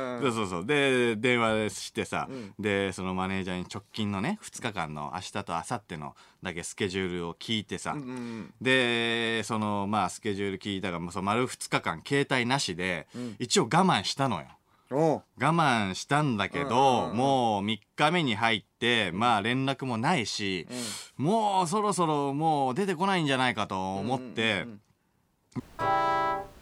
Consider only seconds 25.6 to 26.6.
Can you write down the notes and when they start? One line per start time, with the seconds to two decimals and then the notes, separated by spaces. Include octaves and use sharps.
25.79 C#3 E3 G3 E4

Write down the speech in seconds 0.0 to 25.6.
そうそうそう。で電話してさ、でそのマネージャーに直近のね2日間の明日と明後日のだけスケジュールを聞いてさ、うんうんでそのまあスケジュール聞いたからもうその丸2日間携帯なしで、一応我慢したのよ。我慢したんだけど、うんうんうんもう3日目に入ってまあ連絡もないし、もうそろそろもう出てこないんじゃないかと思って、うんうん。